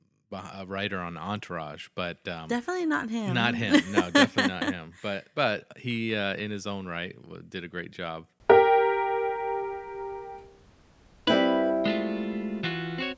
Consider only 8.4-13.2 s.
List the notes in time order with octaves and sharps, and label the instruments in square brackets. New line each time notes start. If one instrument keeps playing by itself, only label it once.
[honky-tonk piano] G4 A#4 G5
[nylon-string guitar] G3 C4 E4 [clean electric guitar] B4
[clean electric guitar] G#3 A3 F4
E3 F4 F#4
C4 F#4 C#5